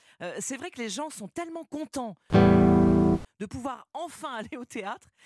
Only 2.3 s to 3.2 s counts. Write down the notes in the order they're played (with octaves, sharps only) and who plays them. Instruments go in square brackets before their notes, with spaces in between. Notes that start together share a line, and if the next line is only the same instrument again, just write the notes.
[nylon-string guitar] E2 A2 G3 B3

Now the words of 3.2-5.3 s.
de pouvoir enfin aller au théâtre